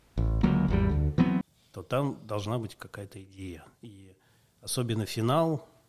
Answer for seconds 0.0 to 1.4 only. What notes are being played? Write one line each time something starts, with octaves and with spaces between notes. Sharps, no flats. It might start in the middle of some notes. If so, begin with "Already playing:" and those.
A1
C#2 D3 F#3 A#3
G#1 E2 G3
D2 D3
E3 F#3 B3 C4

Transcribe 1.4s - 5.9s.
то там должна быть какая-то идея. И особенно финал,